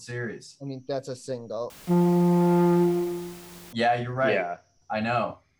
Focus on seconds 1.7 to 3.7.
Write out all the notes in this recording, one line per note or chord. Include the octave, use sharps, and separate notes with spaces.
F3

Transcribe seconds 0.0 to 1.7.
Series. I mean, that's a single.